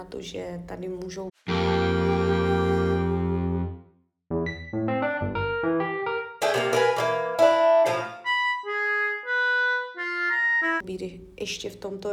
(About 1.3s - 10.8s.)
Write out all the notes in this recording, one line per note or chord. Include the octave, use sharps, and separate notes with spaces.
F2 A#3 G4 G5
E2
B6
A2
C4
D4
G1
A#4
E3
G4
A#4
D3 A3 G#4 G5
C3 A#3 F5
A#4 B4 G#5
E3 G#3 A#3
D4 E4
A2 F3 F5 A#5
B5
G#4
B4
F4
A#5
E4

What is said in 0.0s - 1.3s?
to, že tady můžou